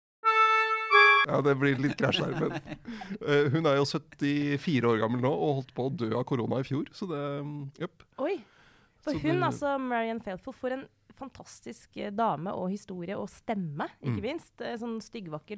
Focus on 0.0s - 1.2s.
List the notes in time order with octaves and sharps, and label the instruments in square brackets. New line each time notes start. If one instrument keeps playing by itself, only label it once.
[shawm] A4
[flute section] G#4 C#6 [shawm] D6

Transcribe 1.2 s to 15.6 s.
Ja, det blir litt krasj der, Men uh, hun er jo 74 år gammel nå og holdt på å dø av korona i fjor, så det Jepp. Oi. For så hun, det, altså, Marian Faithful, for en fantastisk eh, dame og historie og stemme, ikke mm. minst. Eh, sånn styggvakker.